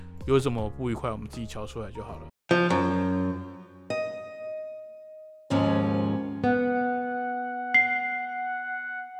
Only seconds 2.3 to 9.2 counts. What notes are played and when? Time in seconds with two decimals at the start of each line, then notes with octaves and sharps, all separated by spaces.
2.51 F3
2.70 F#2
3.90 D#5
5.50 D#2 G#2 F3 G#3 C#4
6.44 B3 F#5
7.74 C7